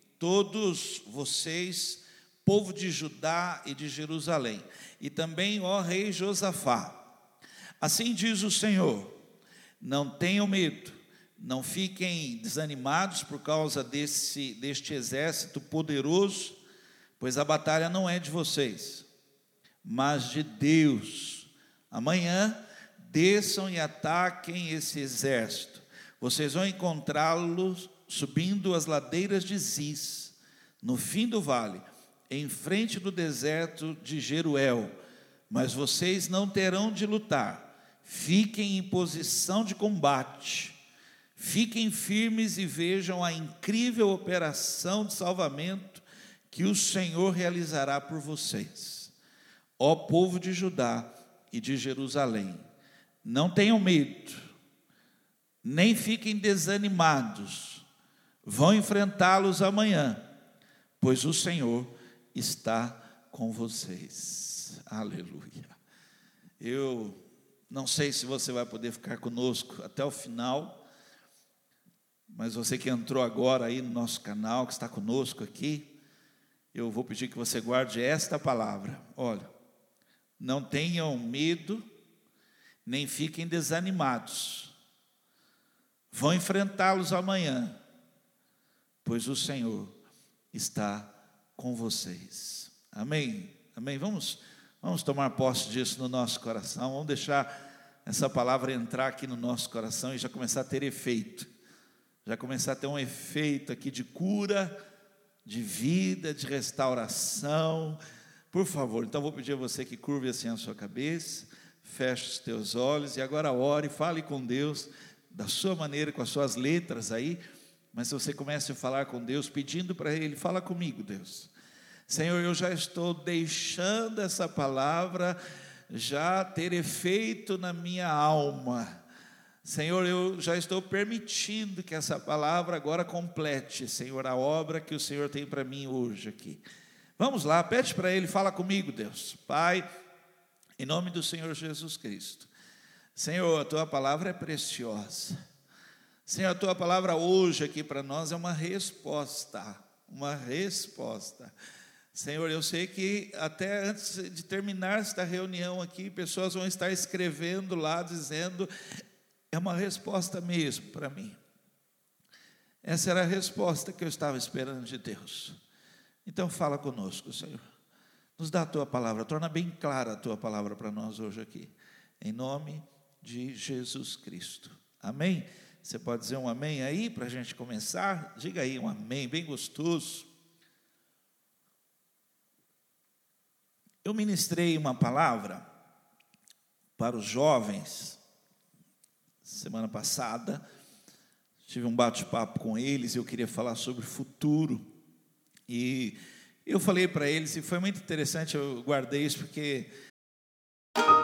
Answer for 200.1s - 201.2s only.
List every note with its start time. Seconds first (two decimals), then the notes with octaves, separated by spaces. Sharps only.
200.96 D#4 G#4 A#4
201.08 D#6